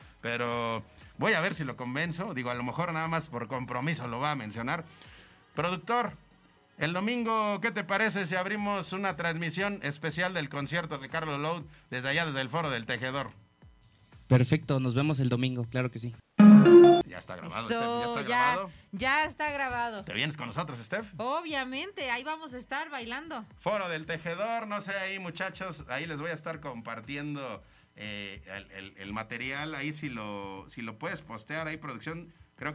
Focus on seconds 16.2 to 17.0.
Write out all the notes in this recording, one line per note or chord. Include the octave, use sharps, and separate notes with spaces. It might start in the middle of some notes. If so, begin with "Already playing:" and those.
G#3
D2
F4
F5